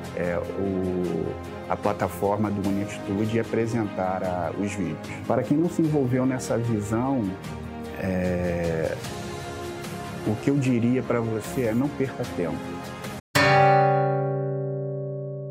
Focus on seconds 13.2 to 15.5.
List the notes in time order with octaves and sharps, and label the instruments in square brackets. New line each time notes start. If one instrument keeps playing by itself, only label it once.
[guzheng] C#3 G3 B4 D5 F#5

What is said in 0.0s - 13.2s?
é, o, a plataforma do Unititude e apresentar a, os vídeos. Para quem não se envolveu nessa visão, é, o que eu diria para você é não perca tempo.